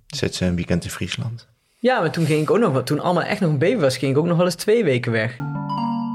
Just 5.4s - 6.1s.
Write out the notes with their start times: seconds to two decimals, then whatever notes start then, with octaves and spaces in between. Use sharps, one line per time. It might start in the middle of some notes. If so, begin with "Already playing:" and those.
Already playing: D3 A#3 C#4 A5
5.55 G3
5.69 B5
5.78 A#3 A#5